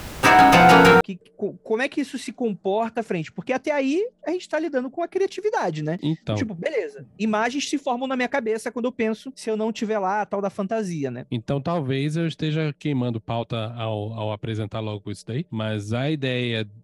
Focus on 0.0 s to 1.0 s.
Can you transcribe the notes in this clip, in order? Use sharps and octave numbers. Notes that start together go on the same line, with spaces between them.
G3 D#4 E4 F#4 C5 D5
G#3 C#4
B2 F3 F4 C5 F#5 G5
A3 A#3 C#4 B4 A#5
F#3 C4 A#4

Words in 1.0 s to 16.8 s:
Que, co- como é que isso se comporta à frente? Porque até aí a gente tá lidando com a criatividade, né? Então, Tipo, beleza. Imagens se formam na minha cabeça quando eu penso, se eu não tiver lá a tal da fantasia, né? então talvez eu esteja queimando pauta ao, ao apresentar logo isso daí, mas a ideia